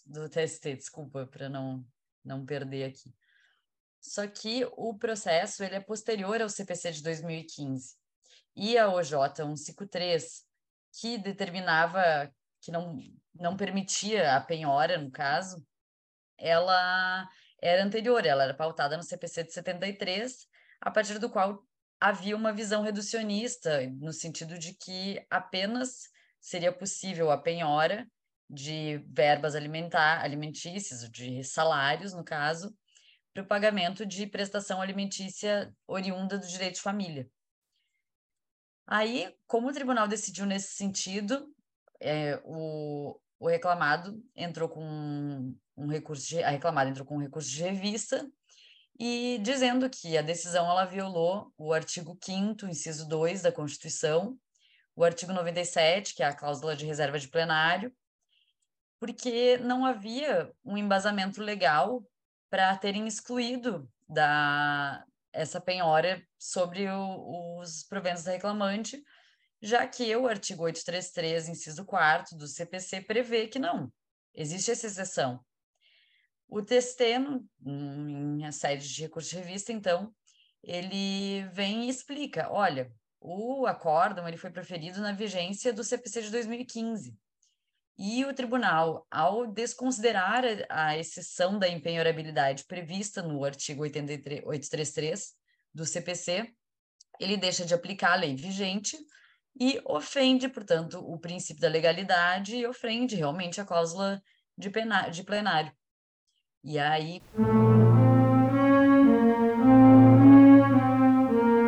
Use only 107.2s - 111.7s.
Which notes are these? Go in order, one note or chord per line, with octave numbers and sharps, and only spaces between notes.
A#1 A#2 A3
C4
C#4
A#3
A#1 A#2 C4
C#4
C4
A#3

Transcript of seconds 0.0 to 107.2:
do TST, desculpa para não não perder aqui. Só que o processo ele é posterior ao CPC de 2015 e a OJ 153, que determinava que não, não permitia a penhora, no caso, ela era anterior, ela era pautada no CPC de 73, a partir do qual havia uma visão reducionista, no sentido de que apenas seria possível a penhora de verbas alimentar, alimentícias, de salários, no caso, para o pagamento de prestação alimentícia oriunda do direito de família. Aí, como o tribunal decidiu nesse sentido, é, o, o reclamado entrou com um, recurso, de, a reclamada entrou com um recurso de revista e dizendo que a decisão ela violou o artigo 5 inciso 2 da Constituição, o artigo 97, que é a cláusula de reserva de plenário, porque não havia um embasamento legal para terem excluído da, essa penhora sobre o, os proventos da reclamante, já que o artigo 833, inciso 4 do CPC, prevê que não, existe essa exceção. O TST, em sede de recurso de revista, então, ele vem e explica, olha, o acórdão ele foi proferido na vigência do CPC de 2015. E o tribunal, ao desconsiderar a exceção da empenhorabilidade prevista no artigo 83, 833 do CPC, ele deixa de aplicar a lei vigente e ofende, portanto, o princípio da legalidade e ofende realmente a cláusula de, de plenário. E aí,